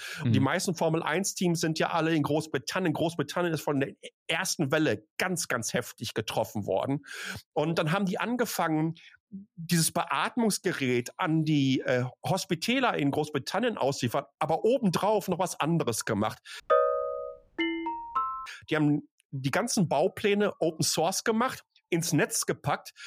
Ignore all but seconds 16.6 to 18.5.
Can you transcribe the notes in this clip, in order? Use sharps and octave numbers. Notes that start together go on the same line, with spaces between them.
B4 C#5 D#5 D#6
E4 C7 F#7
A#5
C6 E6